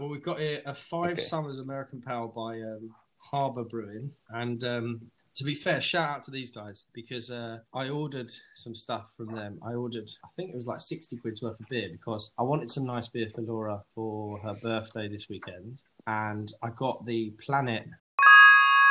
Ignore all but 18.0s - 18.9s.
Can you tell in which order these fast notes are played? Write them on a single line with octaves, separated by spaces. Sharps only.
C#6 G#6 D#6